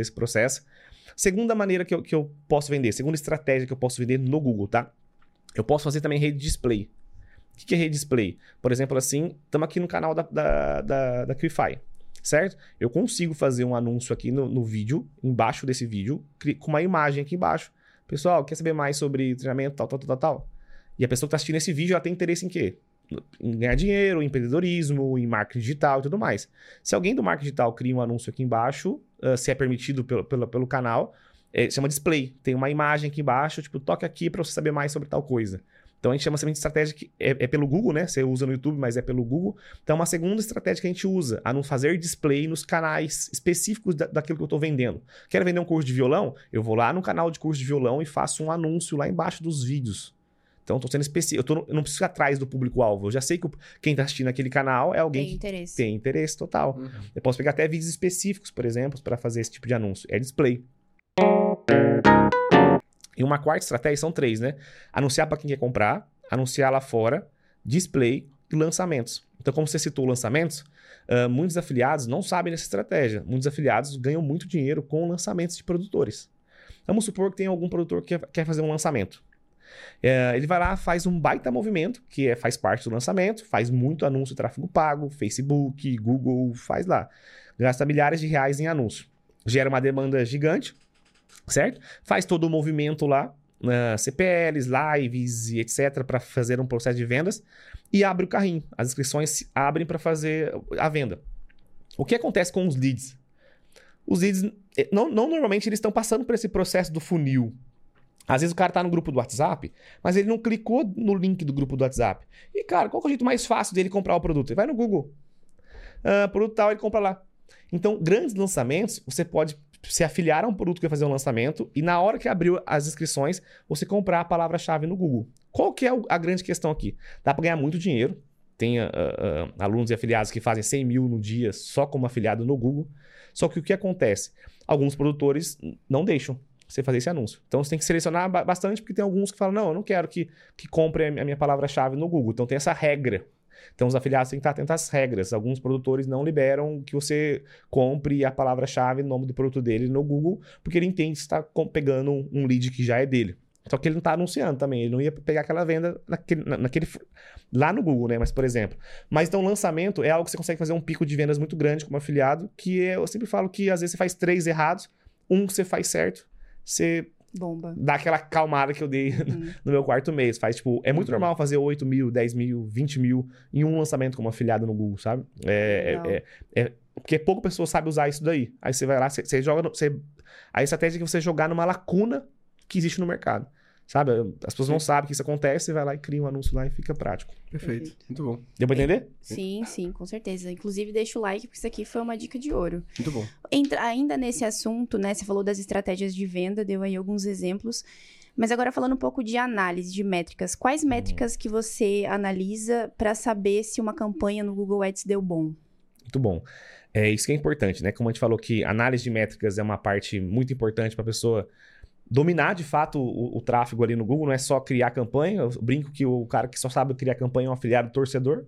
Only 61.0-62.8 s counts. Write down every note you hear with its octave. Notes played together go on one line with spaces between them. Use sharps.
F#3 G#3
A#2 C#3
C#2 G#2 A#4 D#5 G#5 A#5
B4
F2 C#3 F#3 A#3 D4 A5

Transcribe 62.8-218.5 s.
E uma quarta estratégia são três, né? Anunciar para quem quer comprar, anunciar lá fora, display e lançamentos. Então, como você citou lançamentos, uh, muitos afiliados não sabem dessa estratégia. Muitos afiliados ganham muito dinheiro com lançamentos de produtores. Vamos supor que tem algum produtor que quer fazer um lançamento. É, ele vai lá, faz um baita movimento, que é, faz parte do lançamento, faz muito anúncio, tráfego pago, Facebook, Google, faz lá. Gasta milhares de reais em anúncio. Gera uma demanda gigante, certo? Faz todo o movimento lá, uh, CPLs, lives e etc., para fazer um processo de vendas e abre o carrinho. As inscrições se abrem para fazer a venda. O que acontece com os leads? Os leads, eh, não, não normalmente eles estão passando por esse processo do funil. Às vezes o cara tá no grupo do WhatsApp, mas ele não clicou no link do grupo do WhatsApp. E, cara, qual é o jeito mais fácil dele comprar o produto? Ele vai no Google. Uh, produto tal, ele compra lá. Então, grandes lançamentos, você pode se afiliar a um produto que vai fazer um lançamento e na hora que abriu as inscrições, você comprar a palavra-chave no Google. Qual que é a grande questão aqui? Dá para ganhar muito dinheiro. Tem uh, uh, alunos e afiliados que fazem 100 mil no dia só como afiliado no Google. Só que o que acontece? Alguns produtores não deixam você fazer esse anúncio. Então você tem que selecionar bastante, porque tem alguns que falam: não, eu não quero que, que compre a minha palavra-chave no Google. Então tem essa regra. Então, os afiliados têm que estar atentos às regras. Alguns produtores não liberam que você compre a palavra-chave, nome do produto dele no Google, porque ele entende que está pegando um lead que já é dele. Só que ele não está anunciando também. Ele não ia pegar aquela venda naquele, naquele, lá no Google, né? Mas, por exemplo. Mas então, lançamento é algo que você consegue fazer um pico de vendas muito grande como afiliado, que é, eu sempre falo que às vezes você faz três errados, um você faz certo, você Bomba. Dá aquela calmada que eu dei hum. no meu quarto mês. Faz, tipo, é muito uhum. normal fazer 8 mil, 10 mil, 20 mil em um lançamento como afiliado no Google, sabe? É, é, é, é, porque pouca pessoa sabe usar isso daí. Aí você vai lá, você, você joga. No, você, a estratégia é que você jogar numa lacuna que existe no mercado. Sabe? As pessoas Sim. não sabem que isso acontece, você vai lá e cria um anúncio lá e fica prático. Perfeito. Perfeito. Muito bom. Deu pra entender? Sim, sim, com certeza. Inclusive, deixa o like, porque isso aqui foi uma dica de ouro. Muito bom. Entra, ainda nesse assunto, né? Você falou das estratégias de venda, deu aí alguns exemplos. Mas agora falando um pouco de análise de métricas, quais hum. métricas que você analisa para saber se uma campanha no Google Ads deu bom? Muito bom. É isso que é importante, né? Como a gente falou que análise de métricas é uma parte muito importante para a pessoa dominar de fato o, o, tráfego ali no Google, não é só criar campanha. Eu brinco que o cara que só sabe criar campanha é um afiliado torcedor.